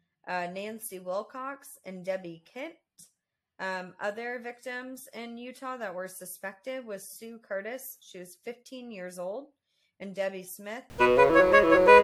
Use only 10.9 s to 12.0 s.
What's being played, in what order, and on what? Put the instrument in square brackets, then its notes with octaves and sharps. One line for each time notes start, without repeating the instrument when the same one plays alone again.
[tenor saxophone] B2 [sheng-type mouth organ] B4
[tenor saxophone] C#3 [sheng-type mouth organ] B4
[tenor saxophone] E3 [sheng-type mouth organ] C#5
[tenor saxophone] F#3
[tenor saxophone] G#3 [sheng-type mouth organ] C#5
[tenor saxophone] E3
[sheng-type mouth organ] C#5
[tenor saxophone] F#3
[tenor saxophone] G#3 [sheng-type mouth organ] B4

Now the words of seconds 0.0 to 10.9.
uh, Nancy Wilcox, and Debbie Kent. Um, other victims in Utah that were suspected was Sue Curtis. She was 15 years old. And Debbie Smith.